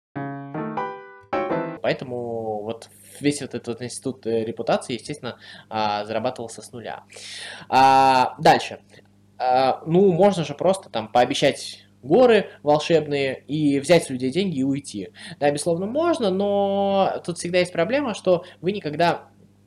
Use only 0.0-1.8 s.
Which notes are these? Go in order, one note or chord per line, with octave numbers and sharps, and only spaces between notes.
C#3
D#3 A3
G4 B4 G5 B5
F4 F#4 C#5 G5 E6
D#3 E3 C4 B4 E5 A5